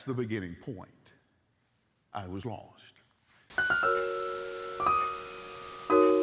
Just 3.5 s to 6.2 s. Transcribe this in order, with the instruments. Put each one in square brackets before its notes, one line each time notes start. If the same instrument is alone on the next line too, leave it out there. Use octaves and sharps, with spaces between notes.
[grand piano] F#6
F6
[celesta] F#4 A#4 C#5 [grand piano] E6
[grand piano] D6
D#6
[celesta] D#4 F#4 A#4 C#5 [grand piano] D#6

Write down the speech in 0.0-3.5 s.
the beginning point. I was lost.